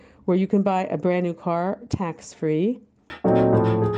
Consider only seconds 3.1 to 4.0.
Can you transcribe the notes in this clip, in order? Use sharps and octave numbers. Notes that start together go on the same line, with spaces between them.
A#2 F#3 A3 C4 D#4
A2 F3 A3
G#4